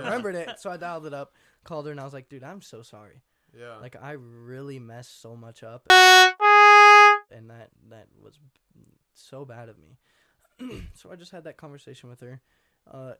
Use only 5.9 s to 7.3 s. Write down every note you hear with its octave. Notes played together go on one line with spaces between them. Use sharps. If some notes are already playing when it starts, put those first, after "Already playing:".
Already playing: F#4
G#4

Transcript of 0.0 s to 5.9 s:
remembered it. So I dialed it up, called her, and I was like, dude, I'm so sorry. Yeah. Like I really messed so much up,